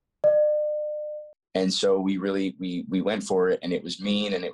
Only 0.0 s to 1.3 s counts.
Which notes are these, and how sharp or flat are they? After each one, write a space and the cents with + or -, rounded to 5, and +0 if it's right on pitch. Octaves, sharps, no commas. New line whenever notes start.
D5 +40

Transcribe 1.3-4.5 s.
And so we really we we went for it and it was mean and it